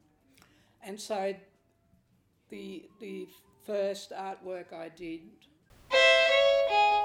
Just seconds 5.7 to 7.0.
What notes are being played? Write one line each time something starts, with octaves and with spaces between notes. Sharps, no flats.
C5 E5
C#5
G#4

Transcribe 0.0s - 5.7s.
And so the, the first artwork I did